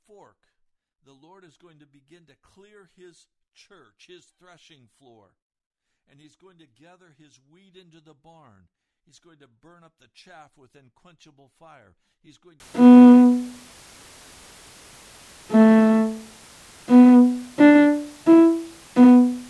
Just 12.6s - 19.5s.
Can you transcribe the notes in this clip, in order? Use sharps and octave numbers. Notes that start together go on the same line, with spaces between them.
B3
A3
B3
D4
E4
B3